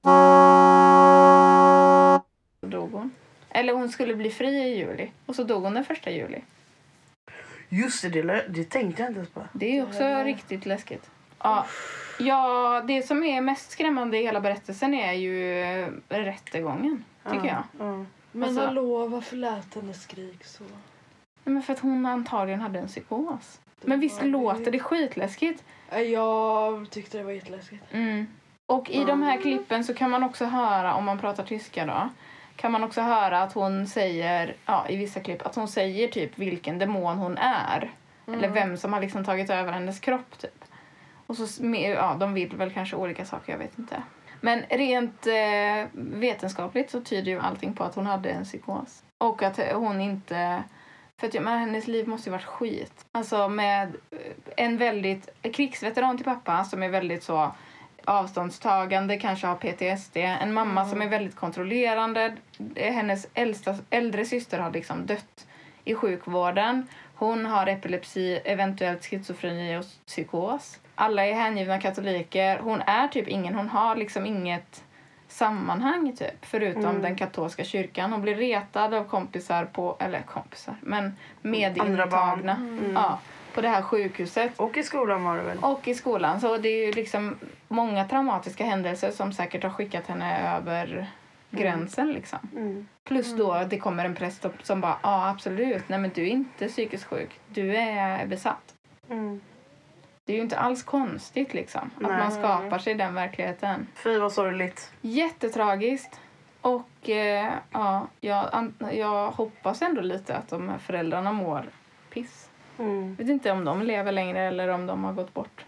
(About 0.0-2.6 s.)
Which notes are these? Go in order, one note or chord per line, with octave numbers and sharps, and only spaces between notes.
F#3 C#4